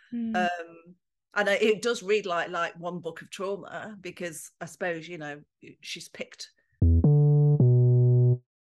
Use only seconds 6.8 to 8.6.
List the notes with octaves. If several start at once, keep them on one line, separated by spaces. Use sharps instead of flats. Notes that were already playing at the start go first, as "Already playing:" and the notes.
E2
D3
B2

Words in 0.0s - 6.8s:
Mm. Um, and it does read like like one book of trauma because I suppose you know she's picked